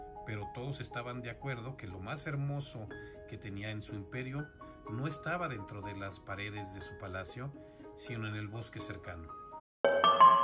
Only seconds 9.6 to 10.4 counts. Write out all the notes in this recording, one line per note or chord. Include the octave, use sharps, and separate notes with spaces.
C#5
D6
C6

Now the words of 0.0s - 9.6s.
pero todos estaban de acuerdo que lo más hermoso que tenía en su imperio no estaba dentro de las paredes de su palacio, sino en el bosque cercano,